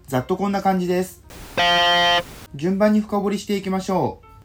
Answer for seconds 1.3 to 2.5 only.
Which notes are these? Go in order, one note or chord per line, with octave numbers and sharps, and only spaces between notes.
C5 F5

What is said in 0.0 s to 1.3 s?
ざっとこんな感じです。